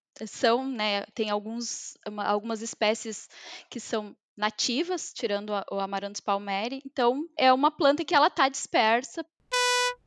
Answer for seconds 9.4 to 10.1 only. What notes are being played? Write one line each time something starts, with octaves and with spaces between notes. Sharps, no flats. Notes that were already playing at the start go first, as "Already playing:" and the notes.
B4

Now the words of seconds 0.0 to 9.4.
são, né, tem alguns, uma, algumas espécies que são nativas, tirando o Amaranthus palmeri. Então, é uma planta que ela está dispersa